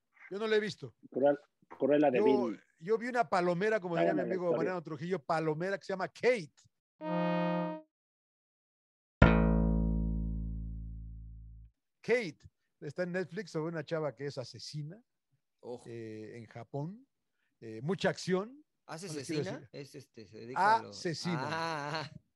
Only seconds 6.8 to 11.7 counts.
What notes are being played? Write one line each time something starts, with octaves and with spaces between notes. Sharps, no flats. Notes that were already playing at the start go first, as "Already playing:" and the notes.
F3 D#4
A1 A2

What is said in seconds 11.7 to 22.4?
Kate. Está en Netflix sobre una chava que es asesina eh, en Japón. Eh, mucha acción. ¿Asesina? Es este, se dedica asesina. Ah,